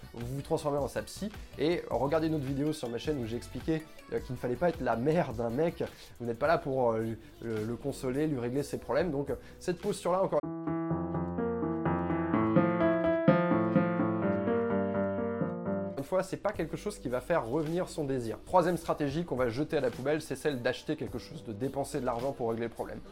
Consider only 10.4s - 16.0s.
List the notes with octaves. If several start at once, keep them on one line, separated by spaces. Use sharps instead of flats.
E3
E3
F2
F2
A#3
E3
F2
E3
A2
F3
E4
E4
F3
A2
F3
A2
G2
A#3
G2
G2
A#3
F3
G2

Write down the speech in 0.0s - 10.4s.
Vous vous transformez en sa psy, et regardez une autre vidéo sur ma chaîne où j'ai expliqué qu'il ne fallait pas être la mère d'un mec, vous n'êtes pas là pour le consoler, lui régler ses problèmes, donc cette posture-là, encore